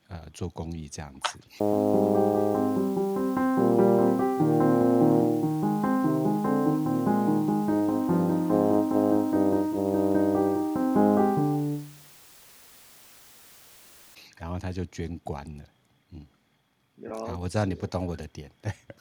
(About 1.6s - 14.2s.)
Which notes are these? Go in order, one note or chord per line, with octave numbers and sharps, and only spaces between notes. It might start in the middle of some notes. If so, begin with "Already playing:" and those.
Already playing: G#2
C4
G3
G4
G4
C4
G3
G3
C4
C4
A#2 G3
G3
C4
G4
A#2 D#3
C4
C4
D#3
D#3
D#3
G#3
C4
C3 D#3
G#3
D3 C4
D#3
A#2 C4
G#3
D#3
G#3
G#2 D#4
C4
G2 F3
D#4
G#2 C4
D#4
G#2 C4
D#4
G2 D#4
D#4
G2 D#4
D#4
D#4
G4
D#4
C4
G#2 G#3
G4
D3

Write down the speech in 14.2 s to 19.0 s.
然后他就捐官了，嗯，啊，我知道你不懂我的点，对，